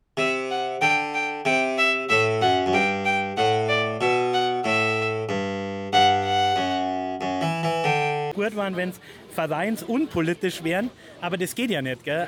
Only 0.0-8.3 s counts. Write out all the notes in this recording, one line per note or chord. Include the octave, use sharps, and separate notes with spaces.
C3 E5
F#5
D3 G5
G5
C3 G5
E5
A2 E5
F#2 F#5
F#2
G2 G5
G5
A2 F#5
D5
B2 E5
F#5
A2 E5
G2
G2 F#5
F#5
F#2
F#2
E3
E3
D3 G5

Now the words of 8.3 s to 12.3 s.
gut waren, wenn es vereinsunpolitisch wären. Aber das geht ja nicht, gell?